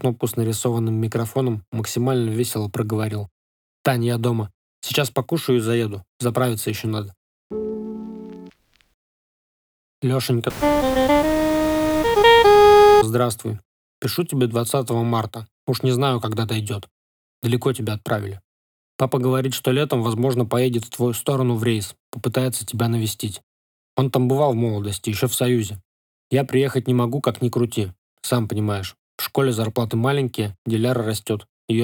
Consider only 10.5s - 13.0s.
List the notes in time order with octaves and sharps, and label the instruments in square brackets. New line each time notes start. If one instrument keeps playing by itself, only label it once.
[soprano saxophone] D4
C4
C4
D4
D#4
A#4
G#4
A#4
G#4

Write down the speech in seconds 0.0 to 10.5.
кнопку с нарисованным микрофоном, максимально весело проговорил. «Тань, я дома. Сейчас покушаю и заеду. Заправиться еще надо». Лешенька,